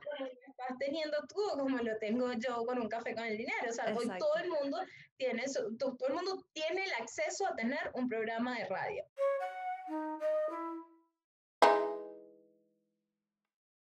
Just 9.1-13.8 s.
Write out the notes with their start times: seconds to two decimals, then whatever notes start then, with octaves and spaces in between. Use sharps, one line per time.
9.18 C#5
9.40 F#5
9.88 D#4
10.20 D#5
10.50 E4
11.62 E3 G#3 D#4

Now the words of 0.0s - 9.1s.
Como lo estás teniendo tú, como lo tengo yo con un café con el dinero. O sea, hoy todo el mundo tiene todo el mundo tiene el acceso a tener un programa de radio.